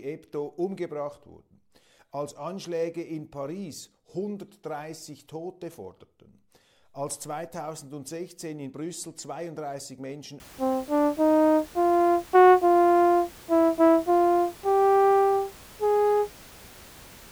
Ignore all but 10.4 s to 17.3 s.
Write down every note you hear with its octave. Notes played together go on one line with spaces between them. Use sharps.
C4
D4
D#4
F4
F#4
F4
E4
E4
F4
G4
G#4